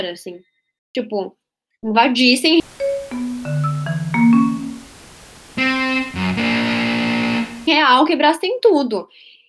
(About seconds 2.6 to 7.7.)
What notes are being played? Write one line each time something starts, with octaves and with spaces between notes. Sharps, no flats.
C#5
B3
D3
E6
E3
A#3
C#4
C4
F#2
A#3 D4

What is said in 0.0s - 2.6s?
assim. Tipo, invadissem